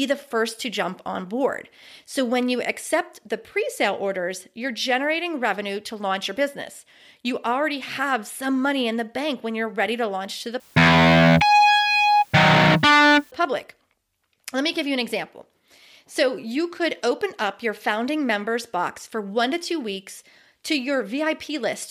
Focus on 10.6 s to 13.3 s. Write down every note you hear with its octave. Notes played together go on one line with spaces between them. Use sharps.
E2
G#5
D#3 F#3
D4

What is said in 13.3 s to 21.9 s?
public. Let me give you an example. So, you could open up your founding members box for one to two weeks to your VIP list.